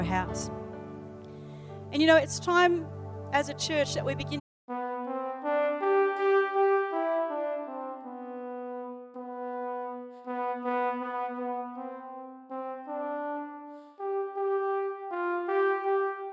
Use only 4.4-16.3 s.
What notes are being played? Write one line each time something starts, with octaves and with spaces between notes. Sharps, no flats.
B3
C4
D4
G4
G4
G4
E4
D4
C4
B3
B3
B3
B3
B3
B3
C4
C4
D4
G4
G4
F4
G4
G4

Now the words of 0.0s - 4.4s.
house. And you know, it's time as a church that we begin